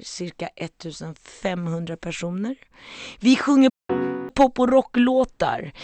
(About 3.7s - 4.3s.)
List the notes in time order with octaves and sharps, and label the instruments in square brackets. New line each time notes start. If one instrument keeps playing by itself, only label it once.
[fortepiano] C#3 F#3 B3 F#4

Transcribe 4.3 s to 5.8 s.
pop och rocklåtar.